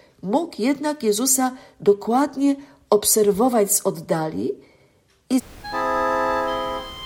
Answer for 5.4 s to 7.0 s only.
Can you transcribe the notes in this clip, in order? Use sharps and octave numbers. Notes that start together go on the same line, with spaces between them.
G#5
C4 E4 G#4 A5
C6